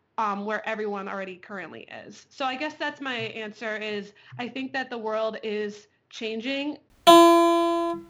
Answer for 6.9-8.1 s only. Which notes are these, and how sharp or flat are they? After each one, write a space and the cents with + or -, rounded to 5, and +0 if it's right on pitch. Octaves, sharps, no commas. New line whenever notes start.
E4 +45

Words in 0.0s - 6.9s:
um, where everyone already currently is. So I guess that's my answer. Is I think that the world is changing.